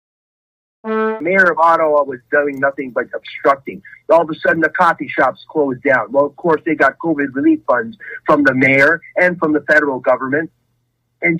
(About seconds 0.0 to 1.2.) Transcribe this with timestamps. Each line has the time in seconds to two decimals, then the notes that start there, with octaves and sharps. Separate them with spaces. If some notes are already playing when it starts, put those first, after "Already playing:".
0.85 A3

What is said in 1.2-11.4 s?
mayor of Ottawa was doing nothing but obstructing. All of a sudden, the coffee shops closed down. Well, of course, they got COVID relief funds from the mayor and from the federal government and